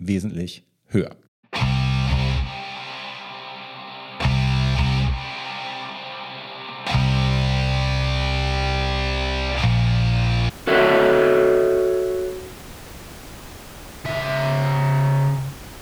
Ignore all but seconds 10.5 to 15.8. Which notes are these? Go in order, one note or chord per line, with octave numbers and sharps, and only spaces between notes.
F#4 A4 C#5 E5
C#3 E5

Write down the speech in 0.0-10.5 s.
wesentlich höher.